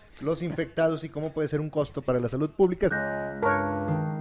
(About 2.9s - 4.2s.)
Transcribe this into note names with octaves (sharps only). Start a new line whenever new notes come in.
C#2 G#3 F#6 G6 A#6
G2 A#4 C#5 A5 C#6 F#6
D#3 C7